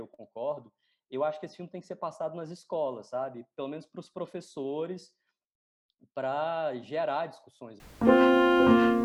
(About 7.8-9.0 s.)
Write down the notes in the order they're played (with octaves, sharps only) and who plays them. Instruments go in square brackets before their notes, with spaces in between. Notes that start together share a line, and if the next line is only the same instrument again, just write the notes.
[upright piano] A#3
[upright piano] C4 [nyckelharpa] F4
[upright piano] C4
A#3